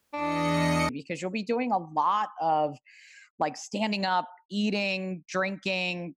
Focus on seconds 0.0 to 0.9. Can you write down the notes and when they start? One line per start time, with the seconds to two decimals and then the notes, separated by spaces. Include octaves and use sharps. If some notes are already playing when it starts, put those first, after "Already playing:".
0.14 E2 D4 D#5 C#7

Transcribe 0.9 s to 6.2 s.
because you'll be doing a lot of like standing up, eating, drinking.